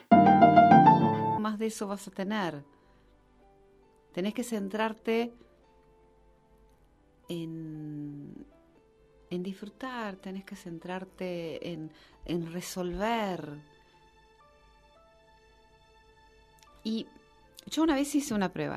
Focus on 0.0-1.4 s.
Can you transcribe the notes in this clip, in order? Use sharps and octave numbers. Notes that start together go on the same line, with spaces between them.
G2 D#3 F5
G5
G2 D#3 F5
F5
F2 D3 G5
A5
A2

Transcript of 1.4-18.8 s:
más de eso vas a tener. Tenés que centrarte en, en disfrutar, tenés que centrarte en, en resolver Y yo una vez hice una prueba,